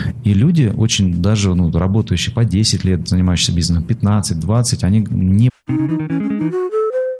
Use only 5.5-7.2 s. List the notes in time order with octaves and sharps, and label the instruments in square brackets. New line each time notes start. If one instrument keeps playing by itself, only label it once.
[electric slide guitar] C3 [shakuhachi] D#4
[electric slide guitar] C#3
[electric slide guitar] E3 [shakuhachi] D#4
[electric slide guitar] D#3
[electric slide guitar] E3 [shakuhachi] C#4
[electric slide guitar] G#3
[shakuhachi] C#4
[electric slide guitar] G#3
[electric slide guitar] E3 [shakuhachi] D#4
[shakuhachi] F#4
A4
C5